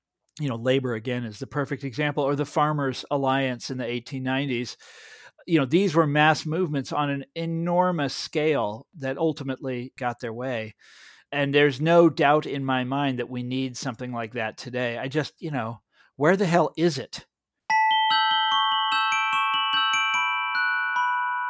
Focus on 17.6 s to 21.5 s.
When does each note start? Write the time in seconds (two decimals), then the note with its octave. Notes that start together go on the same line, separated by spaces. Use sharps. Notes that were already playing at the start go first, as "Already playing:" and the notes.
17.70 A5 B6
17.91 G7
18.10 E6 G6 F#7
18.31 G7
18.51 C#6 G7
18.72 F#7
18.92 E6 G6 E7
19.12 D7
19.33 C#6 E7
19.54 F#7
19.73 E6 G6 F#7
19.94 D7
20.14 B5 D7
20.55 F#6
20.96 B5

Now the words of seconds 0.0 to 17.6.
You know, labor again is the perfect example, or the Farmers Alliance in the 1890s you know these were mass movements on an enormous scale that ultimately got their way. And there's no doubt in my mind that we need something like that today. I just you know where the hell is it?